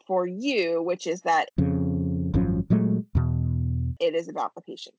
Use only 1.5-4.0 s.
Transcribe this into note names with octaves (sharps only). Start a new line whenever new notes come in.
F2 C#3
G#1 F#2 F3 C#4
A#2 F#3 G#3 A3
E2 B2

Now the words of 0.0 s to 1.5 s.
for you which is that